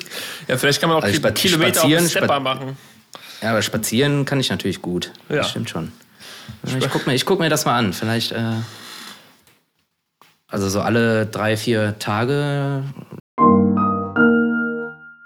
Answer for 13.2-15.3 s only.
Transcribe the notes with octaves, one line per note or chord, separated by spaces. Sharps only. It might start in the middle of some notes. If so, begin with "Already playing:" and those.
G2 D#3 A#3 C6
D#6
D#3 A#3 F6